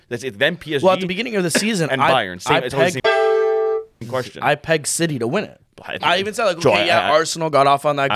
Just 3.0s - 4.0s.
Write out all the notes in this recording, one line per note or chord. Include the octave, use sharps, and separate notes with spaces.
G4 A4 E5